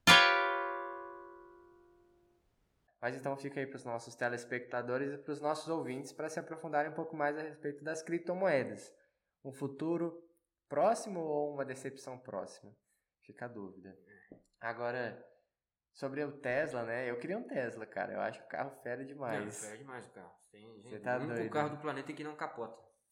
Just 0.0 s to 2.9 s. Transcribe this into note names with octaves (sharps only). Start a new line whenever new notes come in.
F4 G4 B4 C#5